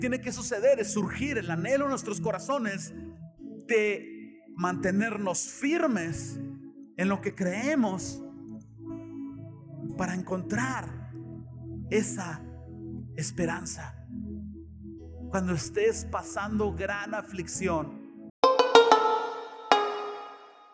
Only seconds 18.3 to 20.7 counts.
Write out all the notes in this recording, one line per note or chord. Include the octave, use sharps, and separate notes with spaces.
C5
B4
A#4
A4
G#4